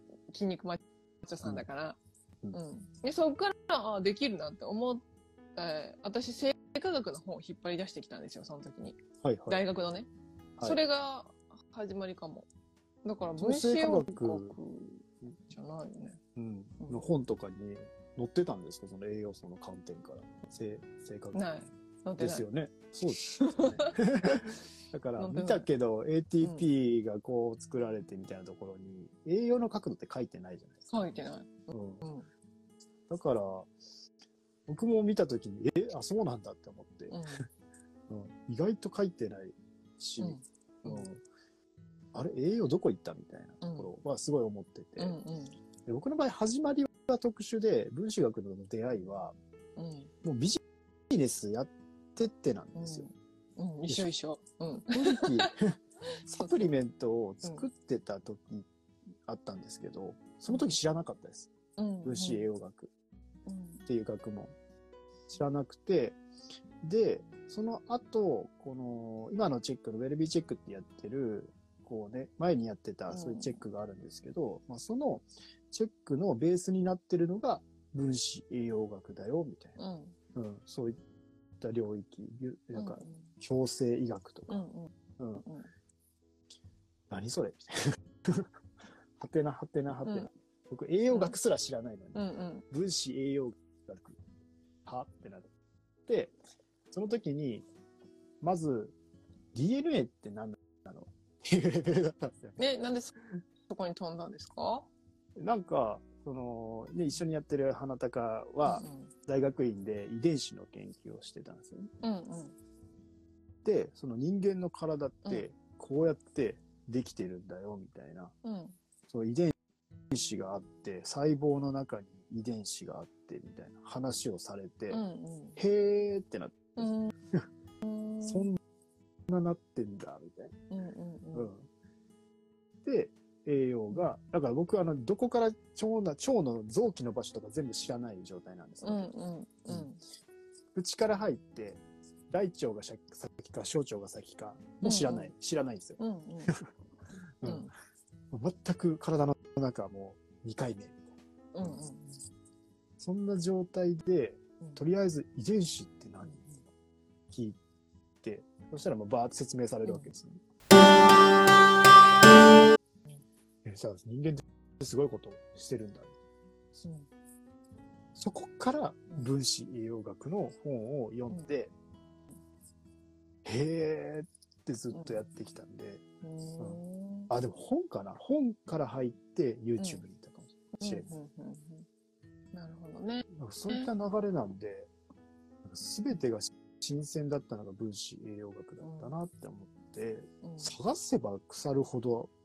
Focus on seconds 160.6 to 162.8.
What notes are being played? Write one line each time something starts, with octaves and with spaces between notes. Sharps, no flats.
G3 D4
G4
G4
G4
A3 D4